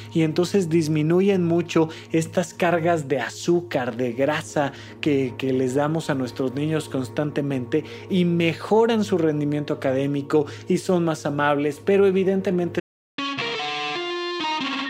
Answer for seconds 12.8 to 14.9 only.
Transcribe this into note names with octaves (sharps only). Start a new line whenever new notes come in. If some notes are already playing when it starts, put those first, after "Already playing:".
C#4
C#2 A#4
A4 F#5
F4
D#4 A#5
C4 C#4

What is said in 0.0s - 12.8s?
Y entonces disminuyen mucho estas cargas de azúcar, de grasa que, que les damos a nuestros niños constantemente y mejoran su rendimiento académico y son son más amables, pero evidentemente